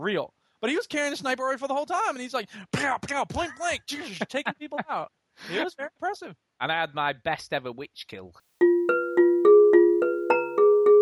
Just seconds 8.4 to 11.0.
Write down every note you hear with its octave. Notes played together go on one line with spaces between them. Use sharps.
F4
B4
F4
G#4
F4
B4
B4 A#5
G#4
G#4